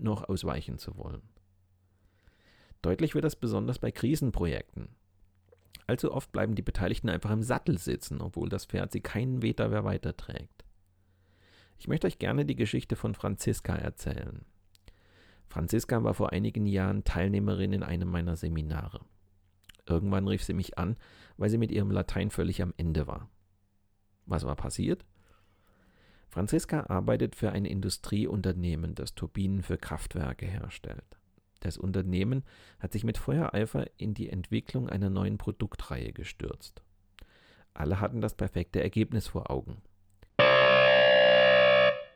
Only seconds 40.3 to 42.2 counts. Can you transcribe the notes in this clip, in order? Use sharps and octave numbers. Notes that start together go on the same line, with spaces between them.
C5 D5